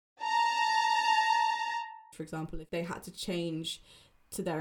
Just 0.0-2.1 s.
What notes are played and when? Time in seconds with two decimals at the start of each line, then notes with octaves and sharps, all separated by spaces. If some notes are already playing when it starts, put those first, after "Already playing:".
0.23 A5 A#5